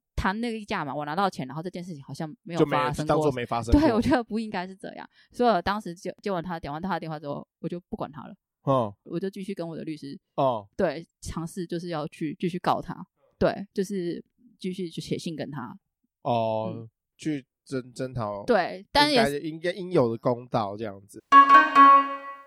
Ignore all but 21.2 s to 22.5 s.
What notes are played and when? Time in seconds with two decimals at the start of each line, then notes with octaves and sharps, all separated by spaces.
21.32 C#4
21.49 C#4
21.54 D#4
21.75 C#4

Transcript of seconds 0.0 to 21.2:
谈那个价嘛，我拿到钱，然后这件事情好像没有发生过，当做没发生。对，我觉得不应该是这样，所以我当时接接完他，点完他的电话之后，我就不管他了。哦，我就继续跟我的律师哦，对，尝试就是要去继续告他，对，就是继续就写信跟他哦，嗯、去。争争讨对，但是也是应该应有的公道这样子。